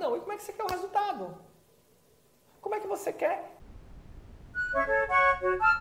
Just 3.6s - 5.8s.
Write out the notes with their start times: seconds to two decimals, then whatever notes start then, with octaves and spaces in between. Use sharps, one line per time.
4.55 F#6
4.74 C#4 C#5 E5 C#6
4.87 A4 C#5
5.09 C#5 F#5 C#6
5.41 F#4 C#5
5.61 A5 E6 F6